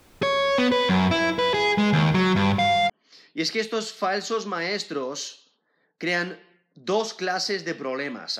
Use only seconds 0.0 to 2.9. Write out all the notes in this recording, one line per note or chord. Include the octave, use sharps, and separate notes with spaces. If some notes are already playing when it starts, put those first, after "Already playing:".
C#5
B3
B4
F#2
E4
B4
G#4
G#3
D#2
F#3
G2
F5